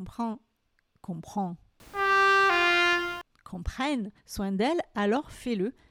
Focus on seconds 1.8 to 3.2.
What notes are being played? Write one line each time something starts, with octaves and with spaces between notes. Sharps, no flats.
G4
F4